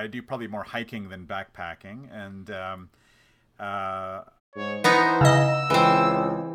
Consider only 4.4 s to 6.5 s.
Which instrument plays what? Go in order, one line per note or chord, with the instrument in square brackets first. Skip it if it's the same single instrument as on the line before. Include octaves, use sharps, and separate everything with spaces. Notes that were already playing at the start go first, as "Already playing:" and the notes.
[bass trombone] G#2 [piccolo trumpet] C#5
[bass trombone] E3 [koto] B3 D#4 A#5 [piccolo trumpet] C5
[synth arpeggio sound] C#3 D#5 [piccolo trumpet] E6
[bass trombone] C#2 [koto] E3 C4